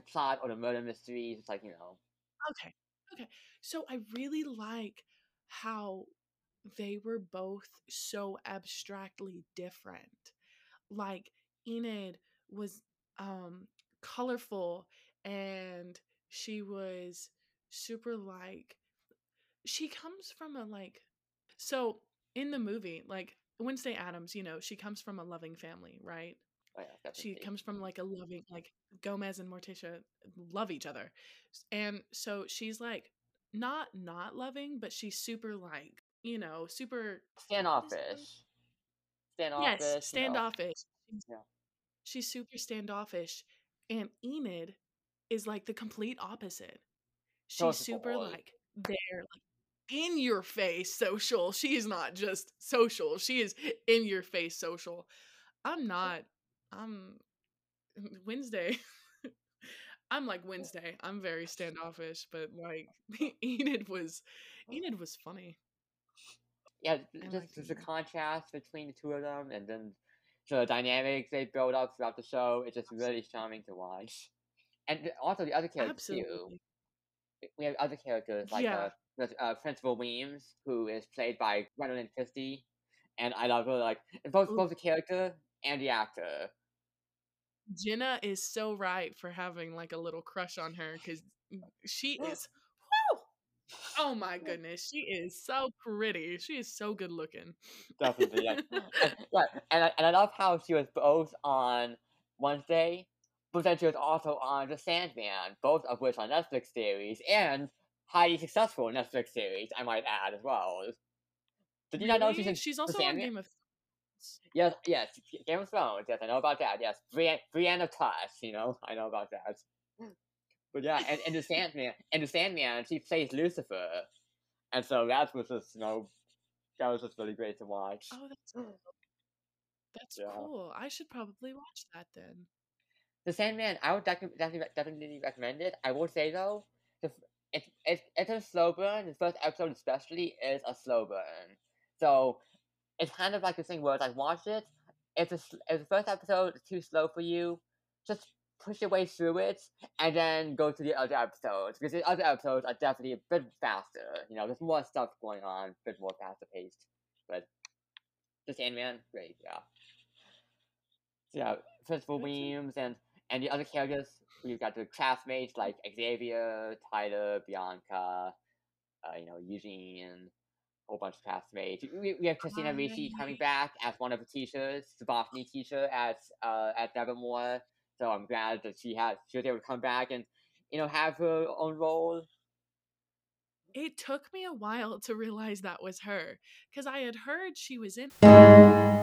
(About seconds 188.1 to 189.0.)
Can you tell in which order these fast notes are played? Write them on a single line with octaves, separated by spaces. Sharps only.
G#3 G#2 G3